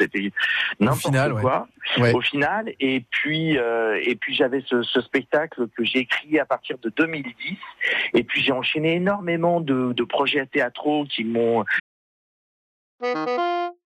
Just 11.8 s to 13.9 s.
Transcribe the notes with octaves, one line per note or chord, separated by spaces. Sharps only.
B3
D#3
B3
F4